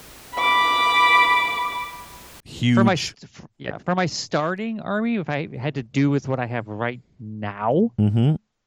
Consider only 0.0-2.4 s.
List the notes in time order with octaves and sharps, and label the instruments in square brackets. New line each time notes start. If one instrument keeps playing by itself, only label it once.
[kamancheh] B5 D6